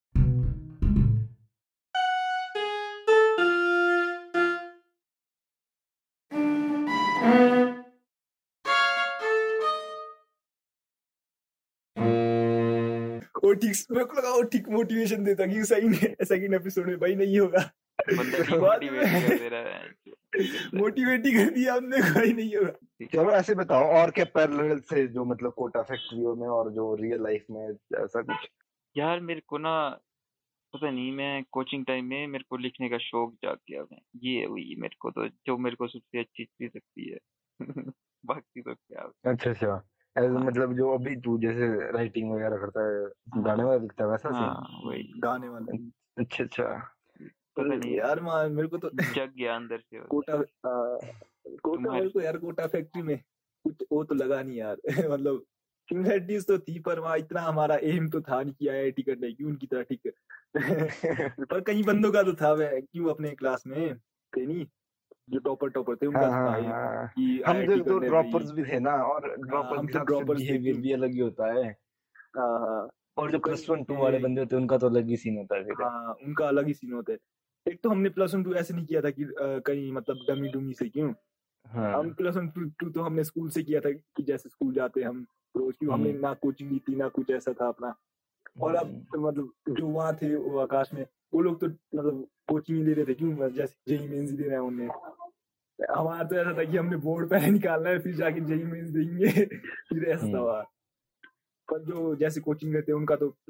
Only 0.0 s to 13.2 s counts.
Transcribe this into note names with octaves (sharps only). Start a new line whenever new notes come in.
B2
D#3
G#3
A2
F#5
G#4
A4
F4
F4
D4
B5
B3
C#5 F5
A4
D#5
A#2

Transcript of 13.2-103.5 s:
वो ठीक मेरे को लगा वो ठीक मोटिवेशन देता कि सही ने सेकंड एपिसोड में भाई नहीं होगा। बंदा बाद डिमोटिवेट में- कर दे रहा है। मोटिवेट ही कर दिया हमने भाई नहीं होगा। चलो ऐसे बताओ और क्या पैरेलल से जो मतलब कोटा फैक्ट्रियों में और जो रियल लाइफ में ऐसा कुछ? यार मेरे को ना पता नहीं मैं कोचिंग टाइम में मेरे को लिखने का शौक जाग गया मैं। ये हुई मेरे को तो जो मेरे को सबसे अच्छी चीज़ लगती है। बाकी तो क्या अच्छा अच्छा। ऐसे हाँ। मतलब जो अभी तू जैसे राइटिंग वगैरह करता है गाने वगैरह लिखता है वैसा हाँ वही। गाने वाले। अच्छा अच्छा। पता नहीं। यार मान मेरे को तो जग गया अंदर से वो। कोटा आ, कोटा तुम्हारे- मेरे को यार कोटा फैक्ट्री में कुछ वो तो लगा नहीं यार। मतलब सिमिलैरिटीज तो थी पर वहाँ इतना हमारा एम तो था नहीं कि आईआईटी करने की उनकी तरह ठीक पर कई बंदों का तो था वह क्यों अपने क्लास में? थे नहीं। जो टॉपर टॉपर थे उनका हाँ हाँ हाँ। कि हम जो तो ड्रॉपर्स भी थे ना और ड्रॉपर्स हम के तो थे। बिहेवियर भी अलग ही होता है। हाँ हाँ। और जो प्लस वन टू वाले बंदे होते हैं उनका तो अलग ही सीन होता है हाँ उनका अलग ही सीन होता। है एक तो हमने प्लस वन टू ऐसे नहीं किया था कि कहीं मतलब डमी डुमी से क्यों? हाँ। हम प्लस वन टू तो हमने स्कूल से किया था कि जैसे स्कूल जाते हम रोज क्यों हमने हम्म। ना कोचिंग ली थी ना कुछ ऐसा था अपना। और अब तो मतलब जो वहाँ थे वो आकाश में वो लोग तो मतलब कोचिंग ले रहे थे क्यों? जैसे जेई मेंस दे रहे हैं उन्हें। हमारा तो ऐसा था कि हमने बोर्ड पहले निकालना है फिर जाके जेई मेंस देंगे। फिर ऐसा था हम्म। वहाँ। पर जो जैसे कोचिंग लेते हैं उनका तो